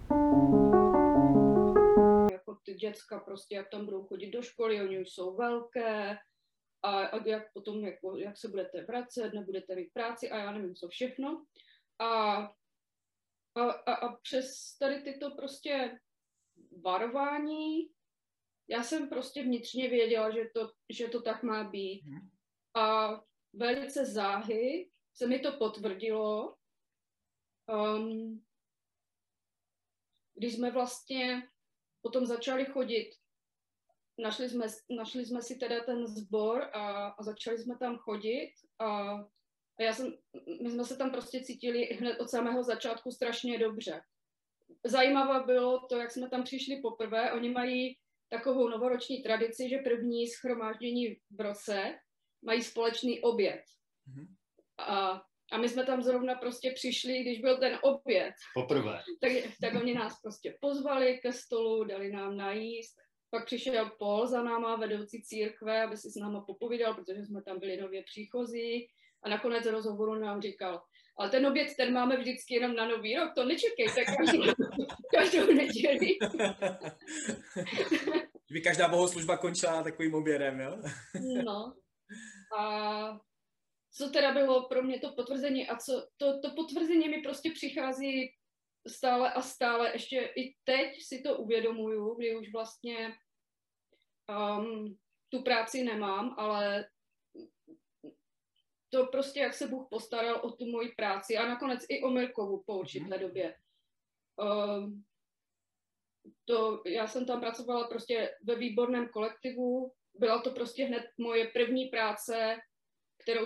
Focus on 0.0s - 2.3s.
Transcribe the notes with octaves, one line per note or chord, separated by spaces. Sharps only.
D4
C#3
G#3
F#4
D4
C#3
G#3
F#4
G#4
G#3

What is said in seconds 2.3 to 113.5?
jako ty děcka prostě, jak tam budou chodit do školy, oni už jsou velké a, a jak potom, jako, jak se budete vracet, nebudete mít práci a já nevím co všechno. A, a, a, a přes tady tyto prostě varování, já jsem prostě vnitřně věděla, že to, že to tak má být. Mhm. A velice záhy se mi to potvrdilo, Um, když jsme vlastně potom začali chodit, našli jsme, našli jsme si teda ten sbor a, a začali jsme tam chodit a, a já jsem, my jsme se tam prostě cítili hned od samého začátku strašně dobře. Zajímavé bylo to, jak jsme tam přišli poprvé. Oni mají takovou novoroční tradici, že první schromáždění v roce mají společný oběd. Mm-hmm. A a my jsme tam zrovna prostě přišli, když byl ten oběd. Poprvé. Tak, tak oni nás prostě pozvali ke stolu, dali nám najíst. Pak přišel Paul za náma, vedoucí církve, aby si s náma popovídal, protože jsme tam byli nově příchozí. A nakonec rozhovoru nám říkal, ale ten oběd, ten máme vždycky jenom na nový rok, to nečekejte každý, každou neděli. By každá bohoslužba končila takovým obědem, jo? no. A co teda bylo pro mě to potvrzení a co to, to potvrzení mi prostě přichází stále a stále. Ještě i teď si to uvědomuju, kdy už vlastně um, tu práci nemám, ale to prostě, jak se Bůh postaral o tu moji práci a nakonec i o Mirkovu po určité mhm. době. Um, to, já jsem tam pracovala prostě ve výborném kolektivu, byla to prostě hned moje první práce, kterou